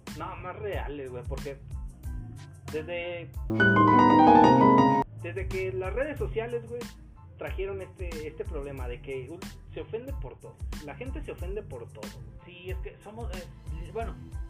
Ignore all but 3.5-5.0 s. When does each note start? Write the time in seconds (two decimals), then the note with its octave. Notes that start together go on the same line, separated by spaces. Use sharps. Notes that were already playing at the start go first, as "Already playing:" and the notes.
Already playing: A2
3.59 G3 F#6
3.76 D#3 C6
3.88 B5
3.93 B3
3.99 A#5
4.10 D#3 A#5
4.19 G5
4.27 A#3 G#5
4.35 A5
4.44 C3 A#5
4.61 G#3 B5
4.78 C#3 A#5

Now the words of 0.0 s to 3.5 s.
No, más reales, güey. Porque desde,